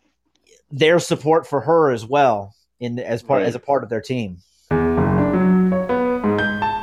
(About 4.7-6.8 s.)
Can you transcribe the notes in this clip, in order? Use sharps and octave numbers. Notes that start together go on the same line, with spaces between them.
E2
F#1
D4
F#3
C#5
B3
G#2
G6
A5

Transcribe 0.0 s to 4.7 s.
their support for her as well in as part right. as a part of their team.